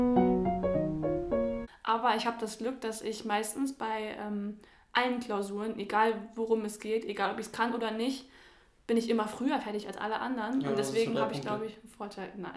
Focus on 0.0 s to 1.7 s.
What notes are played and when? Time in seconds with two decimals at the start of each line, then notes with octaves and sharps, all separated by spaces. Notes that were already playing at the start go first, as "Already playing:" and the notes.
Already playing: B3
0.16 F#3 F#5
0.45 F#3 F5
0.63 C#5
0.74 D#3 D#5
1.03 F4 C#5
1.31 A#3 C#5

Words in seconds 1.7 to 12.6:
Aber ich habe das Glück, dass ich meistens bei ähm, allen Klausuren, egal worum es geht, egal ob ich es kann oder nicht, bin ich immer früher fertig als alle anderen. Ja, und deswegen habe ich, glaube ich, einen Vorteil. Nein.